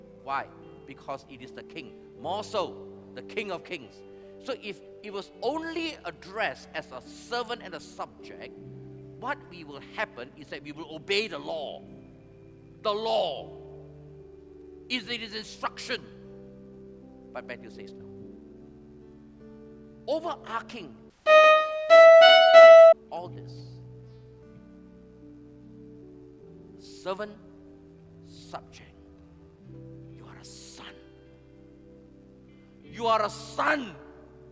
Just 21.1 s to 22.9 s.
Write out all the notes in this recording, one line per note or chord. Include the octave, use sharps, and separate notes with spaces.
D#5
E5
F#5
E5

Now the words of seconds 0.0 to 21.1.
Why? Because it is the King. More so, the King of kings. So if it was only addressed as a servant and a subject, what we will happen is that we will obey the law. The law is it is instruction. But Matthew says no. Overarching